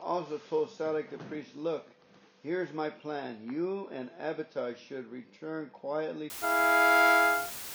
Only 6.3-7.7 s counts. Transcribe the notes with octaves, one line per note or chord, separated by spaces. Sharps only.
E4 G#4 F5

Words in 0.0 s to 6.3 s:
also told Zadok the priest, Look, here's my plan. You and Abiathar should return quietly